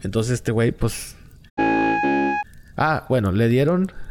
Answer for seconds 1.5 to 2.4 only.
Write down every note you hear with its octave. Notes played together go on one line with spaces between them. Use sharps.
A1 G#5
C#2